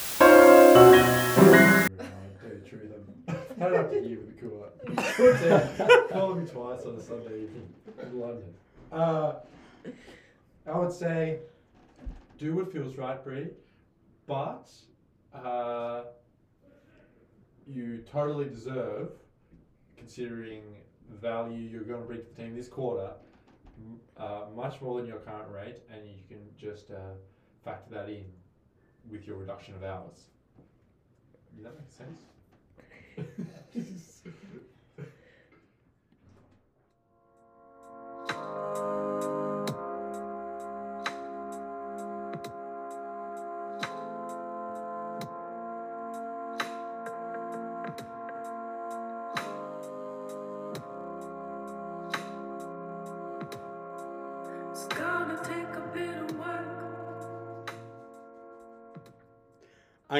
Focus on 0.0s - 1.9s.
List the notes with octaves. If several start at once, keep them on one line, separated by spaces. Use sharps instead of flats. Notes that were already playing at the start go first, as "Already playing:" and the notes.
C#4 D#4 F4 C5 C#5
B2 F#4 D#5 E6 F#7
G#6 A#6 D#7 G7
E3 F#3 G3 C4
F#6 G#6 A#6 C7